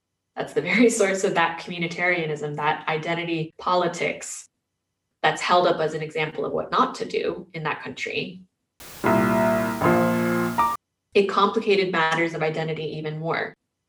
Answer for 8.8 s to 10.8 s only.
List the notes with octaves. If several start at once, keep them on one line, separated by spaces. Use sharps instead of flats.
C2 A#2 G3
A#1 A#2 F3
A#5 D6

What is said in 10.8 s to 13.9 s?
it complicated matters of identity even more.